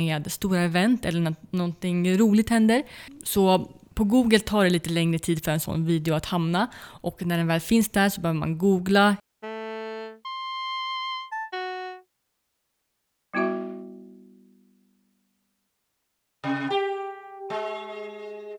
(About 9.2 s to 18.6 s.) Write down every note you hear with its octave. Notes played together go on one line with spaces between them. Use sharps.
A3
C6
A5
F#4
G3 B3 E4 F#4 E5
C3
G4
G#3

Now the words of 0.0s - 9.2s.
med stora event eller när någonting roligt händer. Så på Google tar det lite längre tid för en sån video att hamna och när den väl finns där så behöver man googla,